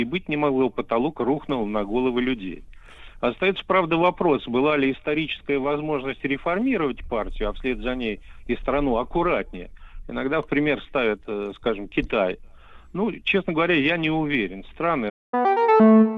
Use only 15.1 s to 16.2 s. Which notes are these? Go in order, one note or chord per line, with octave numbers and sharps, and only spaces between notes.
B3
G4
A#4
A4
A3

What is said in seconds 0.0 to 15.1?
и быть не могло, потолок рухнул на головы людей. Остается, правда, вопрос, была ли историческая возможность реформировать партию, а вслед за ней и страну аккуратнее. Иногда в пример ставят, э, скажем, Китай. Ну, честно говоря, я не уверен. Страны